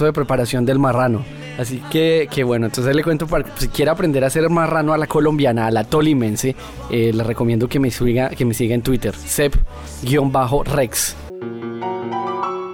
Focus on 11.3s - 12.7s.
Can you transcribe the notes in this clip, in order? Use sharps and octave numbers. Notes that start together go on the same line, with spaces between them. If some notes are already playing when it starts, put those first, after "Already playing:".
Already playing: F#3
A#2
A#2
F#3 F#5 A#5
A#2
G5 B5
F#3
B5 D6
F#3 C#6 E6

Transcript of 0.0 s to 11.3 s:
de preparación del marrano. Así que, que bueno, entonces le cuento, para, si quiere aprender a hacer marrano a la colombiana, a la tolimense, eh, le recomiendo que me, siga, que me siga en Twitter, sep-rex.